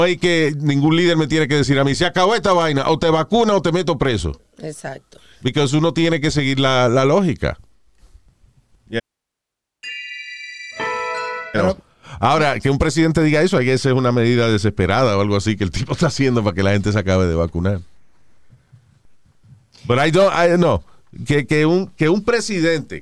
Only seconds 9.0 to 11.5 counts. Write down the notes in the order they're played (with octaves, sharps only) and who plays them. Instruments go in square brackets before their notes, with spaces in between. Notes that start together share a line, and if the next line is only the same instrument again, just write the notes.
[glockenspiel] A6 D#7 F7 [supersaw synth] B6 D7
[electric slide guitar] A4 B4 [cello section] E5
[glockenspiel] F#6 B6 E7